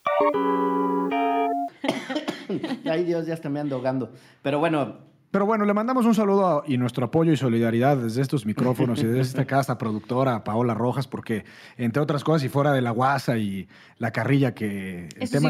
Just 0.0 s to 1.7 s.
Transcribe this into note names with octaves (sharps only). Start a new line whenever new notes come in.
D5 E5 F#5 A#5 D6
D4 G#4 A#5 C#6
F#3 C#4 G4 G#4 B4 B5
G#4 A4 F5 G5 A#5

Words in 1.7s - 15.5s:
Ay, Dios, ya está me ando ahogando. Pero bueno, Pero bueno, le mandamos un saludo y nuestro apoyo y solidaridad desde estos micrófonos y desde esta casa productora, Paola Rojas, porque entre otras cosas, y fuera de la guasa y la carrilla que el Eso tema